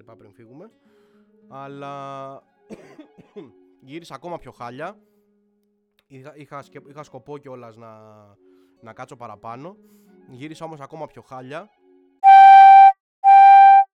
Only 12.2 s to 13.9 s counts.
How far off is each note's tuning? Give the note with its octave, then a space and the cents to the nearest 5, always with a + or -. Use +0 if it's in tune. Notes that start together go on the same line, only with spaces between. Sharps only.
G5 -5
G5 +5